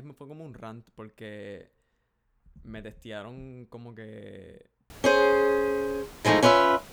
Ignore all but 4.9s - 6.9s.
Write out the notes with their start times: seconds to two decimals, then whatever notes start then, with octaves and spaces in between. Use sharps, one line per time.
5.04 C#4 G#4 C5
6.25 E3 F3 G#3 A3 D#4
6.43 C#4 F4 B4 D#5 E5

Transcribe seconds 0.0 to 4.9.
fue como un rant porque me testearon como que.